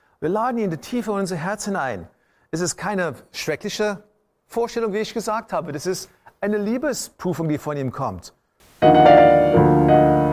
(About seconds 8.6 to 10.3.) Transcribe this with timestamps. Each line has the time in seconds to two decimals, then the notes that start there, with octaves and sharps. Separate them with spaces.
8.82 D#2 D3 F3 D#5 F#5
8.94 D#5 F#5
9.06 D5 F5
9.17 D5 F5
9.53 D2 D3 F3 A#3
9.88 D#5 F#5